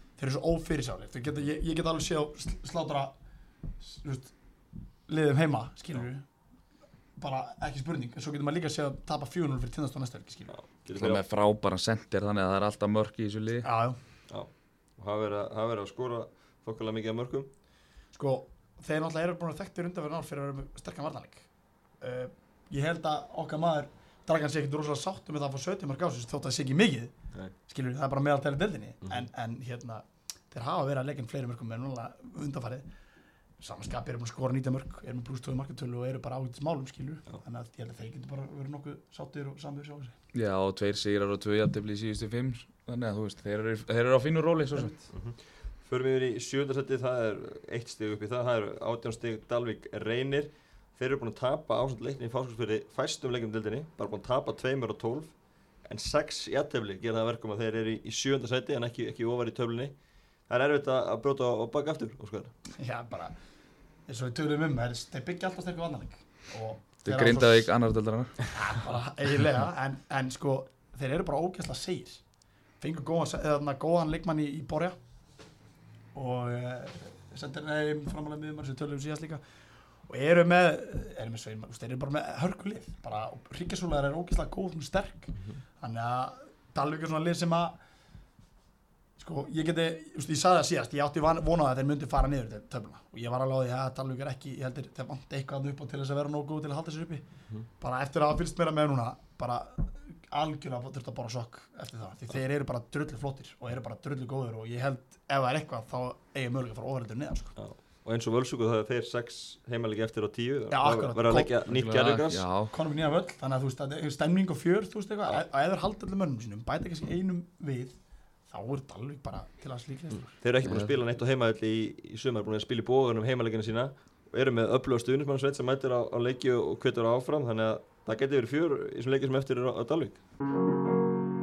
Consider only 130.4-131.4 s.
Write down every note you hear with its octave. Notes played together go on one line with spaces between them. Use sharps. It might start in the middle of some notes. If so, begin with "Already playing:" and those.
Already playing: C#3
F#3 A#3
C#3
F#3 A#3